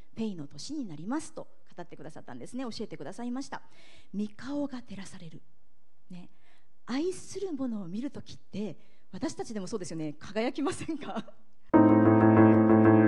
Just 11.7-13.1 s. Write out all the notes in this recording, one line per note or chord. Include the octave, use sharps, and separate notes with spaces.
A2 C4 D#4
A2
A2
A2
A2
A2
A2
A2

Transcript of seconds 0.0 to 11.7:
ペイの年になりますと語ってくださったんですね、教えてくださいました。御顔が照らされる、ね、愛するものを見るときって、私たちでもそうですよね、輝きませんか？